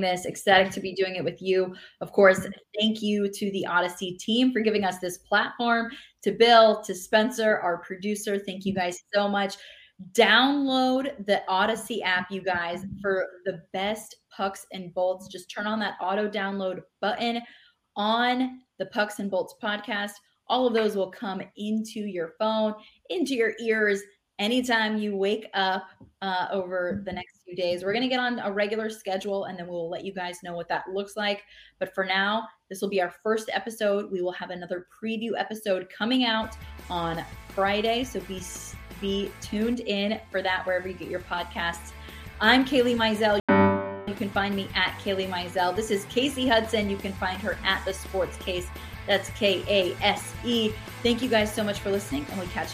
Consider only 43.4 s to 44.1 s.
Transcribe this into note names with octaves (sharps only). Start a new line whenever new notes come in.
G2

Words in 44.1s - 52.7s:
You can find me at Kailey Mizelle. This is Kasey Hudson. You can find her at the Sports Case. That's K A S E. Thank you guys so much for listening, and we'll catch